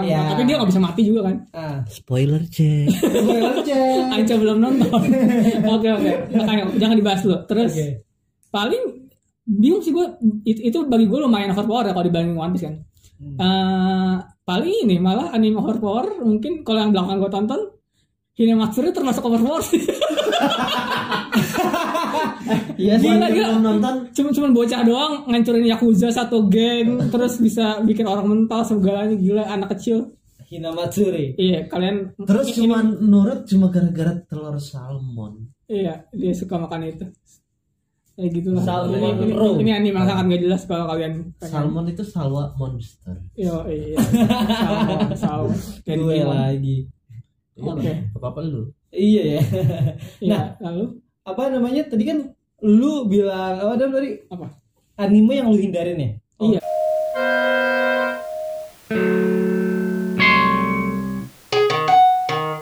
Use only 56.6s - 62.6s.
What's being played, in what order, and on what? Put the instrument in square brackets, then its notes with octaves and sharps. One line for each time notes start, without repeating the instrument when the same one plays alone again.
[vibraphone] D#5 F5
[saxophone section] B3 A#4 C5
[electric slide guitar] F#3 A3
[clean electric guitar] C2 C#5 C6
[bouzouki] G#4
D#3
F#5
D#3